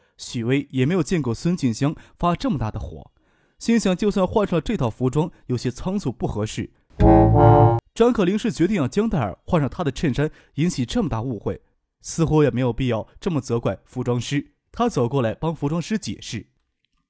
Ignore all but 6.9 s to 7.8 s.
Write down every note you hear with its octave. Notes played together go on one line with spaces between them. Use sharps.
A1 A2 G#3
A#2 D3